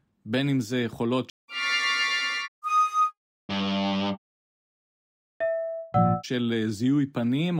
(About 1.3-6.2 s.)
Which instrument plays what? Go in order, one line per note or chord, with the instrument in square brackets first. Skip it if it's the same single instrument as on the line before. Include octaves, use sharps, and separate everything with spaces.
[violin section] C#6 D6 F6 A6 B6 C7
[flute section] D#6
[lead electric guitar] G2
[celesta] E5
[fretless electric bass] G#1 A#2 F3 [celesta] D5 F#5 E6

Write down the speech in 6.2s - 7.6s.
של אה, זיהוי פנים